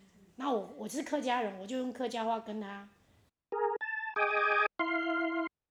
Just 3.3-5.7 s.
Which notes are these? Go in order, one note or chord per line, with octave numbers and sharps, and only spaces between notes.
G#4 A#4
A5
G#4 D#5 G5 G#5 D6 D#6
E4 F5 C6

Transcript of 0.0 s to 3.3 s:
那我我是客家人，我就用客家话跟他